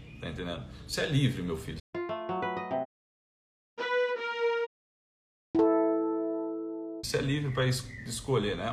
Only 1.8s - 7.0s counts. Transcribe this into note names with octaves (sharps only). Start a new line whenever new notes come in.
F4
A3
F#3
B4
D#5
C3
B4
A#4
E4 A4